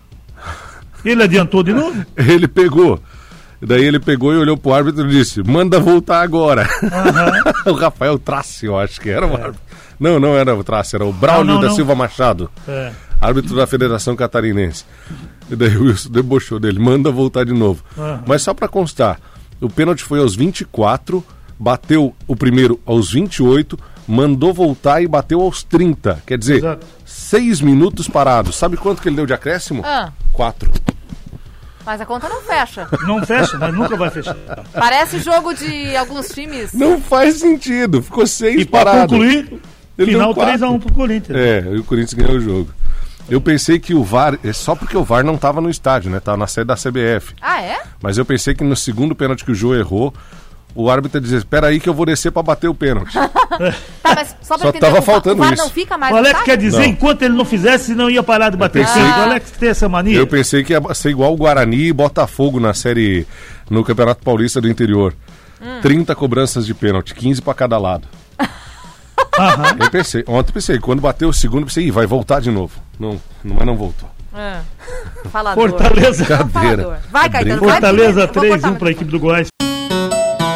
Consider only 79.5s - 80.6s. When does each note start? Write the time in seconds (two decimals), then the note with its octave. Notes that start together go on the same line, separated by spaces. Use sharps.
79.60 C#4
79.90 F#3
80.11 E5
80.40 E3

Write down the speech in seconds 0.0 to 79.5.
Ele adiantou de novo? Ele pegou. Daí ele pegou e olhou pro árbitro e disse: manda voltar agora. o Rafael Trace, eu acho que era o árbitro. Não, não era o Trace, era o Braulio Não, não, da não. Silva Machado, É. árbitro da Federação Catarinense. E daí o Wilson debochou dele: manda voltar de novo. Aham. Mas só pra constar: o pênalti foi aos 24, bateu o primeiro aos 28, mandou voltar e bateu aos 30. Quer dizer, Exato. seis minutos parados. Sabe quanto que ele deu de acréscimo? Ah, Quatro. mas a conta não fecha. Não fecha, mas nunca vai fechar. Parece jogo de alguns times. Não faz sentido. Ficou seis E para parados. concluir, Ele final deu quatro. 3x1 pro Corinthians. É, e o Corinthians ganhou o jogo. Eu pensei que o VAR, é só porque o VAR não estava no estádio, né? Tava na sede da CBF. Ah, é? Mas eu pensei que no segundo pênalti que o Jô errou, o árbitro ia dizer: Espera aí que eu vou descer para bater o pênalti. Tá, mas só pra Só entender, tava o VAR- faltando o VAR isso. não fica mais O Alex quer dizer, Não. enquanto ele não fizesse, não ia parar de bater pensei- pênalti. O Alex tem essa mania. eu pensei que ia ser igual o Guarani e Botafogo na série no Campeonato Paulista do Interior. Hum. 30 cobranças de pênalti, 15 para cada lado. Eu pensei, ontem pensei, quando bateu o segundo, pensei, vai voltar de novo. Não, não mas não voltou. É. Falador. Fortaleza. Cadeira. Vai, Caetano. Fortaleza eu vou 3 cortar 1 para a equipe do Goiás.